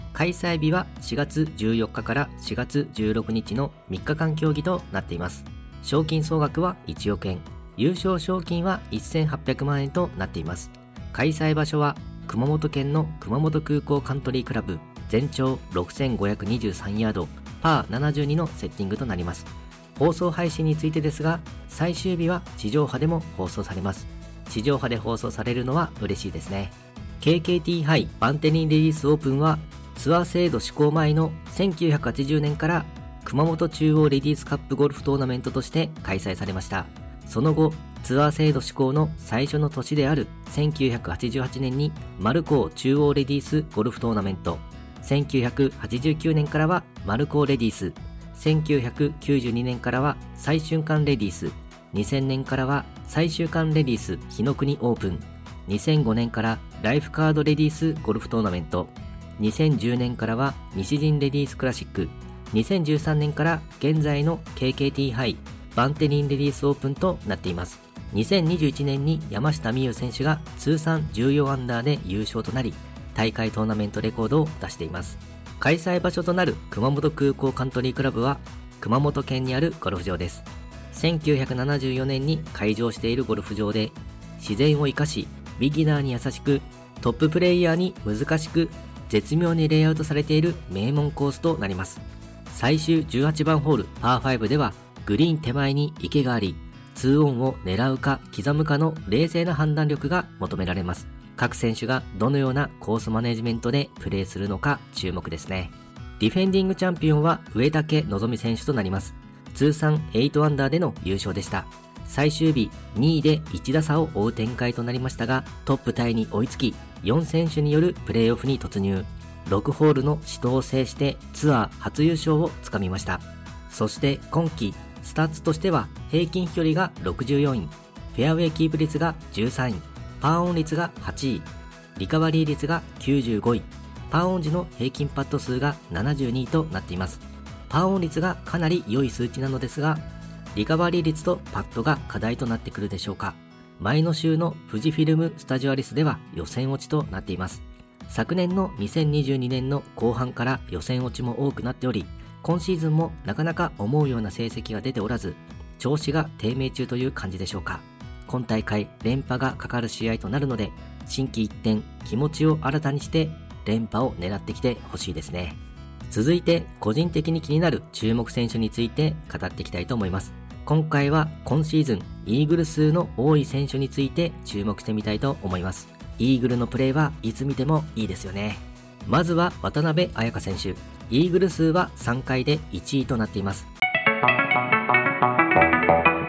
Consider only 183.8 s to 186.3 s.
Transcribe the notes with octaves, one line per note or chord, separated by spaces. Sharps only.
F#5
E5
A3 C#5
B2 E5
C#4
B2 F#5
A3 A4
B2 F#4
C#4
B2
E3 E4
F#4
E2
E4
B3
A4
E2
E3 B4